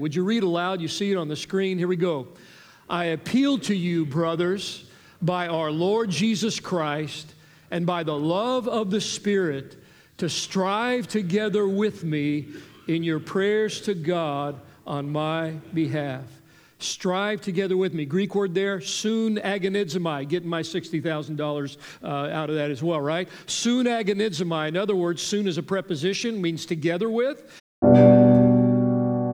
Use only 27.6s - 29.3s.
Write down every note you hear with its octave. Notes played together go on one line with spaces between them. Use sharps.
B2 G3 D4